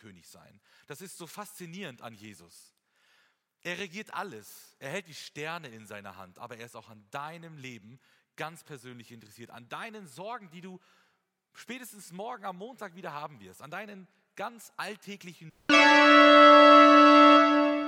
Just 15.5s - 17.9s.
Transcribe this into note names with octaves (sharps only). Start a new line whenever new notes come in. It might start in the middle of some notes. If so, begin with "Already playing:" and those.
D4 C#5 E5